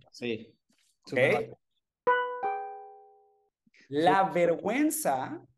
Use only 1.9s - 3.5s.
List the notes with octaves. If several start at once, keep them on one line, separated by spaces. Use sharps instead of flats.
B4
G#4 G5